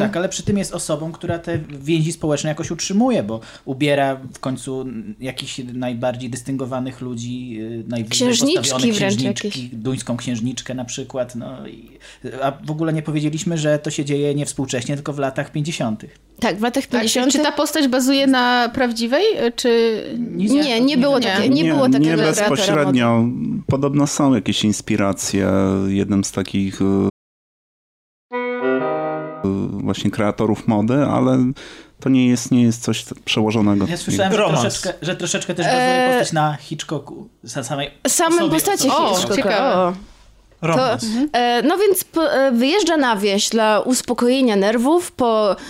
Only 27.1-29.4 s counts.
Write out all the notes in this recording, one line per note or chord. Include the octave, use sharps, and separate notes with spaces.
B3
C3
D#3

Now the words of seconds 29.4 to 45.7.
właśnie kreatorów mody, ale to nie jest, nie jest coś przełożonego. Ja słyszałem, że Romans. troszeczkę, że troszeczkę też bazuje Eee, postać na Hitchcocku. Samej Samym postaci osobie. O, Hitchcocka. ciekawe. O. Romans. E, no więc po, e, wyjeżdża na wieś dla uspokojenia nerwów po